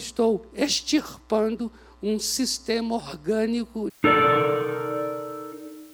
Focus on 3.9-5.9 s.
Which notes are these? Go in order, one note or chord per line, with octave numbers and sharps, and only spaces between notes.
D#4 A4 A#4 D5